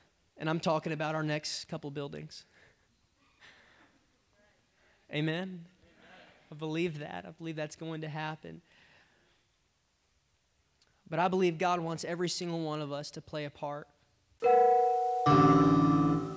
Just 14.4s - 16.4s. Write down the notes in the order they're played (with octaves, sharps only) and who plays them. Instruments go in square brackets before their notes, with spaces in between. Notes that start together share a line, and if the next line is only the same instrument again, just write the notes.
[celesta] A#4 B4 F#5
[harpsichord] A1 D3 [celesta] D6